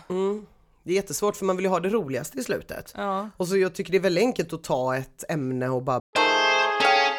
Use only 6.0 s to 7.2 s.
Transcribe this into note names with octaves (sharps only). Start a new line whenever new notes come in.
D#3 F3 A3 G#4 C5
C#4 A4 F5 G5